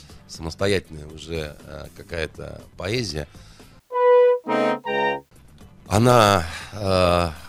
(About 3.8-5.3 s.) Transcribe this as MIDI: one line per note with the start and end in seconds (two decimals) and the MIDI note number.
3.93 4.32 71
4.47 4.72 49
4.47 4.72 57
4.47 4.72 59
4.47 4.72 60
4.47 4.72 63
4.86 5.13 37
4.86 5.13 56
4.86 5.13 71
4.86 5.13 79
4.86 5.13 82